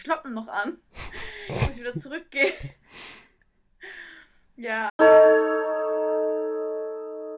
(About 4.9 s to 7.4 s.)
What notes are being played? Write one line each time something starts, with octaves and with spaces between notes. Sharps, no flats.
D#4 A4 C#5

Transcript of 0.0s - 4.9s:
Schlappen noch an. Muss ich wieder zurückgehen. Ja,